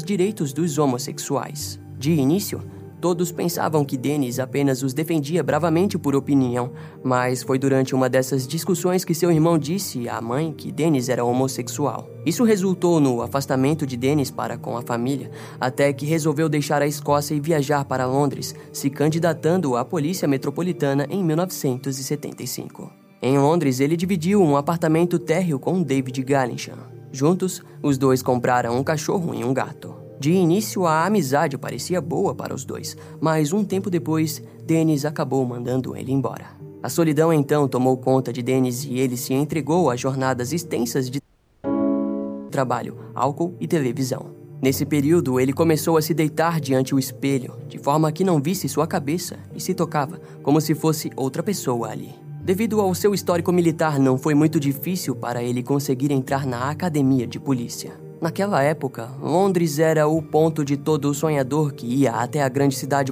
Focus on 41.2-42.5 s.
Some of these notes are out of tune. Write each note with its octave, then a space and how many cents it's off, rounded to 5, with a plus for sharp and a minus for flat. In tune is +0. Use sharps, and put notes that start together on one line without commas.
G#3 +0 C#4 +0 E4 +0